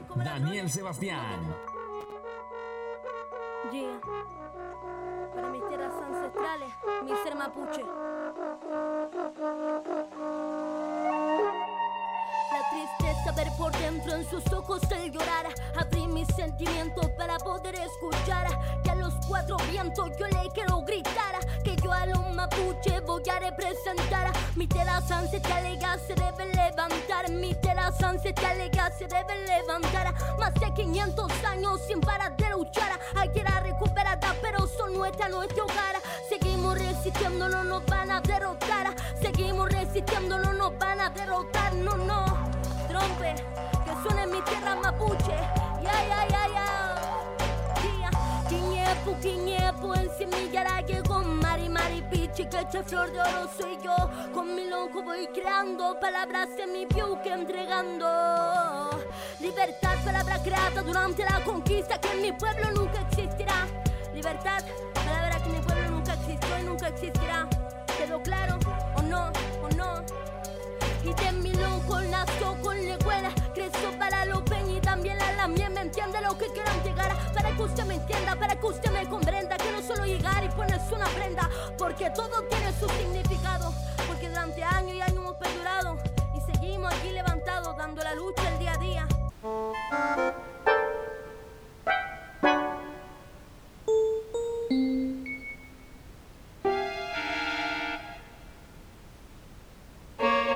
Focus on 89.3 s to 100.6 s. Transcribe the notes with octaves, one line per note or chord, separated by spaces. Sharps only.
A3
A5 C6
C#4 D4 F5
C4 F4 A#4
A4 A#4 C5 D5 G5 A5
E5 F#5 G5
D4 F#4 C#5 F#5 G#5 B5
A4
A#4
C4
C#7
G4 E5 F5 G#5
D4 D#4 A#4
A#3 C#5